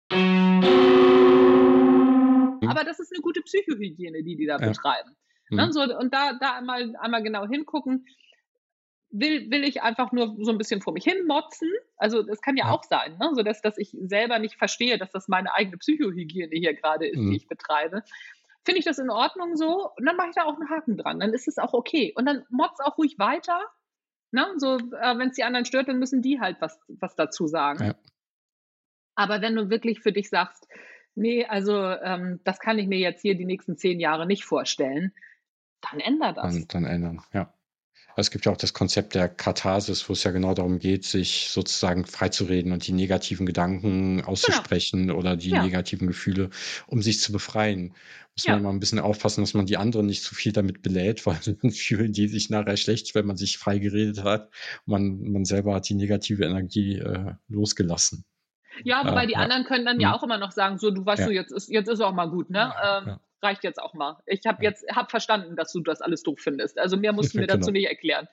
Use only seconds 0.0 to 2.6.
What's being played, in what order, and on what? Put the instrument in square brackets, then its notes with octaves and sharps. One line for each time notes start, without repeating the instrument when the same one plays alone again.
[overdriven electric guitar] F#3
[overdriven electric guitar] B3 C4 [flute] F#4